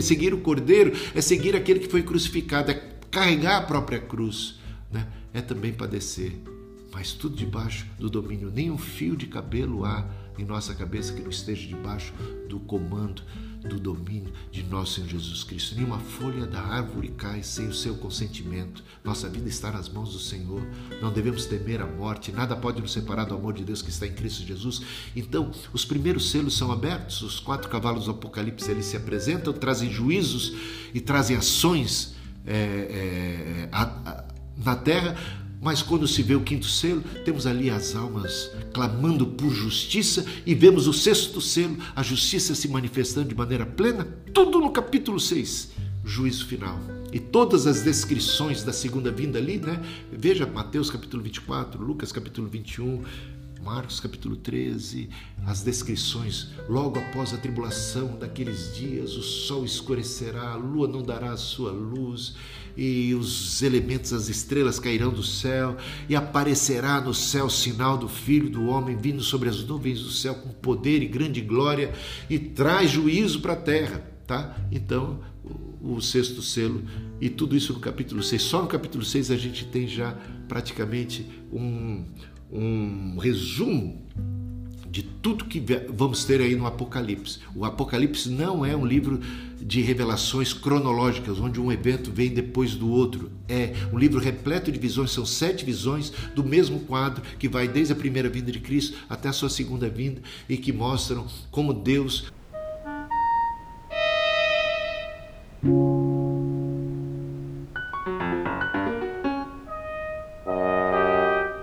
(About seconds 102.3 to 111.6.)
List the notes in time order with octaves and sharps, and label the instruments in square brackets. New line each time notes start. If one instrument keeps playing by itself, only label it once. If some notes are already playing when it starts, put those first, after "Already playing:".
[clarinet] D#5
D4
A#5
[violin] D#5 E5
[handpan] C#3 C#4 F4
[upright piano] F#6
C#6
F#3
F2
F3
F#1
F#6
G2
A#3
F#4
C#4
[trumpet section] D#5
[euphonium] F#2 [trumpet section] D#5
[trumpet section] G4 [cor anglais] D#5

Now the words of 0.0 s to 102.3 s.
Seguir o cordeiro é seguir aquele que foi crucificado, é carregar a própria cruz né, é também padecer. Mas tudo debaixo do domínio. Nem um fio de cabelo há em nossa cabeça que não esteja debaixo do comando, do domínio de nosso Senhor Jesus Cristo. Nenhuma folha da árvore cai sem o seu consentimento. Nossa vida está nas mãos do Senhor. Não devemos temer a morte. Nada pode nos separar do amor de Deus que está em Cristo Jesus. Então, os primeiros selos são abertos. Os quatro cavalos do Apocalipse eles se apresentam, trazem juízos e trazem ações é, é, a, a, na terra, mas quando se vê o quinto selo, temos ali as almas clamando por justiça e vemos o sexto selo, a justiça se manifestando de maneira plena, tudo no capítulo 6, juízo final. E todas as descrições da segunda vinda ali, né? Veja Mateus capítulo 24, Lucas capítulo 21, Marcos capítulo 13, as descrições logo após a tribulação daqueles dias, o sol escurecerá, a lua não dará a sua luz, e os elementos, as estrelas cairão do céu, e aparecerá no céu o sinal do Filho do Homem vindo sobre as nuvens do céu com poder e grande glória, e traz juízo para a terra, tá? Então, o, sexto selo, e tudo isso no capítulo 6. Só no capítulo 6 a gente tem já praticamente um um resumo de tudo que vamos ter aí no Apocalipse. O Apocalipse não é um livro de revelações cronológicas, onde um evento vem depois do outro. É um livro repleto de visões, são sete visões do mesmo quadro, que vai desde a primeira vinda de Cristo até a sua segunda vinda e que mostram como Deus